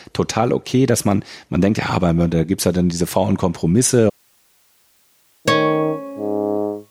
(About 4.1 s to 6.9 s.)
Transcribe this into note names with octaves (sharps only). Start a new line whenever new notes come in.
D#3 C#4
G#2